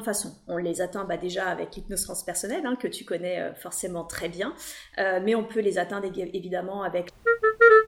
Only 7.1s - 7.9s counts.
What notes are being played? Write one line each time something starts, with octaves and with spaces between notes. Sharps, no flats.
A#4
A4
A#4
A4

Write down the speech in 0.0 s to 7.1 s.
de façons. On les atteint bah, déjà avec l'hypnose transpersonnelle, hein, que tu connais euh, forcément très bien, mais on peut les atteindre évidemment avec